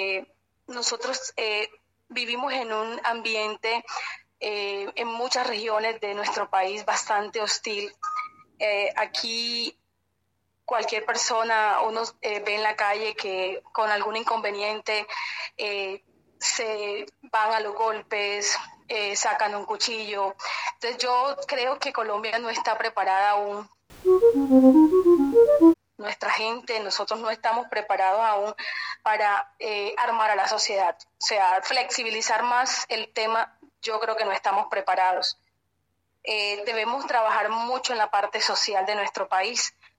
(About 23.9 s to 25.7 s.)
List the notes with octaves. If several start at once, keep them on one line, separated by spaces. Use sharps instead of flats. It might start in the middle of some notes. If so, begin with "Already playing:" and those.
F#4
A#4
C#4
C4
C4
D#4
F#4
F4
C#4
A#4
D5
E4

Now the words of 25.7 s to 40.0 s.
nuestra gente, nosotros no estamos preparados aún para armar a la sociedad. O sea, flexibilizar más el tema yo creo que no estamos preparados. Eh, debemos trabajar mucho en la parte social de nuestro país,